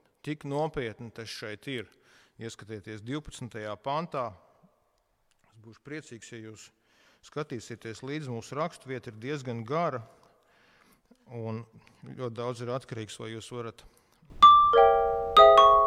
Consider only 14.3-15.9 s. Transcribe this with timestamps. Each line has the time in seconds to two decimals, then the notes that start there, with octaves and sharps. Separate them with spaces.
14.43 D6
14.73 A#4 C#5 E5 G5
15.37 G#4 C5 E5 G5 D#6
15.58 C#6